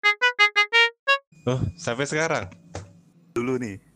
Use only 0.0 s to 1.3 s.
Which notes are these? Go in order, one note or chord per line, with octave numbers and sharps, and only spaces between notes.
G#4
B4
G#4
G#4
A#4
C#5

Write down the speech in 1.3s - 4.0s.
Oh, sampai sekarang. dulu nih,